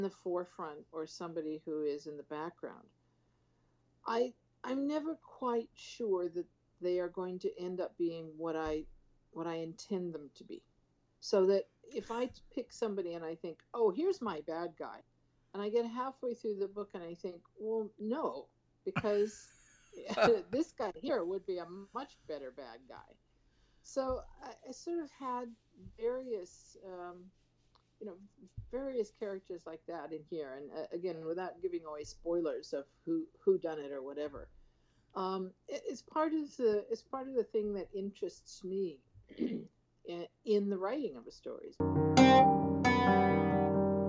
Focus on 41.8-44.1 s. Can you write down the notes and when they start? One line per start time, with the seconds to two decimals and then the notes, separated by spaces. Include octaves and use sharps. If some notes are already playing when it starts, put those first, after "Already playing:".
Already playing: F#2 D#3
41.96 D#3
42.17 G3 C4
42.39 F#2
42.63 F#2
42.84 F#2 B3
43.07 G3
43.29 D#3
43.51 G3
43.74 G3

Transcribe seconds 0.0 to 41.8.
the forefront or somebody who is in the background, I I'm never quite sure that they are going to end up being what I what I intend them to be. So that if I pick somebody and I think, oh, here's my bad guy, and I get halfway through the book and I think, well, no, because this guy here would be a much better bad guy. So I, I sort of had various, um, you know, various characters like that in here, and uh, again, without giving away spoilers of who who done it or whatever. Um, it, it's part of the it's part of the thing that interests me in, the writing of the stories